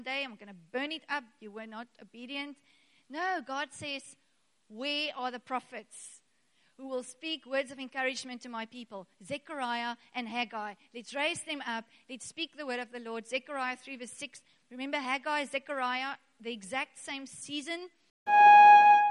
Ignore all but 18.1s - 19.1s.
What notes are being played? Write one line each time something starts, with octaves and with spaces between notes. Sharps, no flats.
G#5